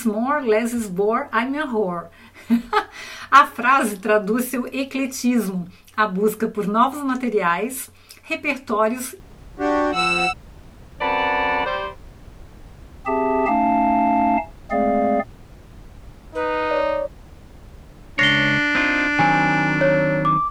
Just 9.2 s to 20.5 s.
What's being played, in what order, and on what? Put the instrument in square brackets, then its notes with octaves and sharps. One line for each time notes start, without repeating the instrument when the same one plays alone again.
[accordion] D4 F#4 G4
[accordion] F3 [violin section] F#5 E6
[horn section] F#2 C4 B4 D5 F#5 A5
G3 C5
[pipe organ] C4 G4 G#4 E5 A5
A3 C#4 D#4 F5 A5
G#3 A3 C4 G#4 D5 F5
[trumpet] D#4 [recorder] B4
[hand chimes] C#5 D5
[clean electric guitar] C#2 C#5 [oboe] D4 [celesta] A#6 C7 G7
[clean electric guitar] C4 D#4 F4
[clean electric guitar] D#3 F#3 C4 [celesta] G#5
[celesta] C#5
D6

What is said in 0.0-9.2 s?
more, less is bore, I'm a whore. a frase traduz seu ecletismo, a busca por novos materiais, repertórios